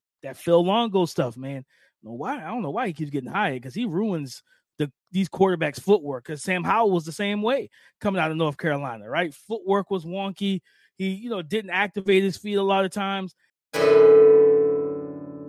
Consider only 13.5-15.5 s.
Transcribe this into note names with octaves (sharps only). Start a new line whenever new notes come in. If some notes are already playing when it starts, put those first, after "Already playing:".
F#2 A2 D3 B4 G#5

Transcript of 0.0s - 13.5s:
that Phil Longo stuff, man. Why I don't know why he keeps getting hired because he ruins the these quarterbacks' footwork because Sam Howell was the same way coming out of North Carolina, right? Footwork was wonky. He, you know, didn't activate his feet a lot of times.